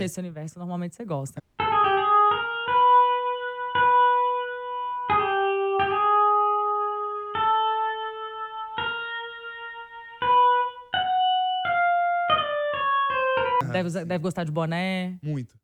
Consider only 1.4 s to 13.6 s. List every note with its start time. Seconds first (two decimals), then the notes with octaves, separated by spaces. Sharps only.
1.60 A4
1.72 G#4
1.84 G4
1.97 G#4
2.31 A#4
2.68 B4
3.75 B4
5.10 G#4
5.19 G4
5.79 G4
5.91 G#4
7.35 A4
8.78 A#4
10.22 B4
10.94 F#5
11.65 F5
12.30 D#5
12.38 D5
12.74 C#5
13.10 C5
13.37 A#4
13.45 B4